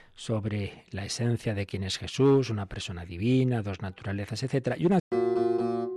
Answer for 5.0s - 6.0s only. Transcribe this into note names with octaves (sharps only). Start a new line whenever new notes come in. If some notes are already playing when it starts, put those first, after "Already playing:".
A#2 F#4
A#2
A#2